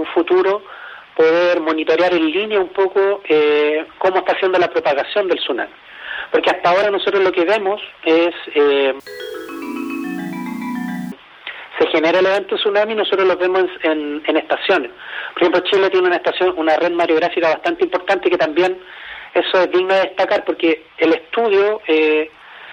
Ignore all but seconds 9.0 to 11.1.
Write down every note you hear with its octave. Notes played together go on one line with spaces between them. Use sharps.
G#4 B4
F#4 A4
E4 G#4
C#4 E4
B3 D4
C#4 E4
C#4 E4
F#3
E3 G#3
G#3 B3
A3 C#4
G#3 B3
F#3
E3 G#3